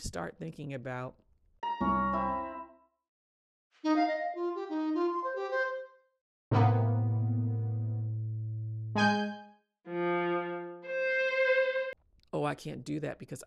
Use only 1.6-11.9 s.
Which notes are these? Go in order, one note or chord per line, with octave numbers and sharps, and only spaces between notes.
A#5
C2 C#4
C4 E4 E5
D#4
F5
D#5
F5
F4
G4
D#4
F4
C6
C5
G4
C5
A2 C3 A#3 B3
G#3 G#5 G6
F3
C5